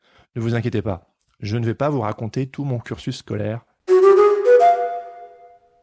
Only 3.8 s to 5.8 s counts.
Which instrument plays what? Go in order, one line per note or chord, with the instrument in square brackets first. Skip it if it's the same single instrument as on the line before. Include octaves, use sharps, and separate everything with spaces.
[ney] F#4
G4
G#4
B4
F5